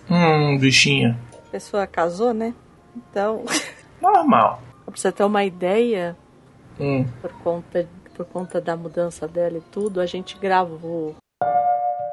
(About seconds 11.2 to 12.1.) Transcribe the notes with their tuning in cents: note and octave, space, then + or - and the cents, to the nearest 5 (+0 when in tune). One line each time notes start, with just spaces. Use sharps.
D5 +10 F5 +40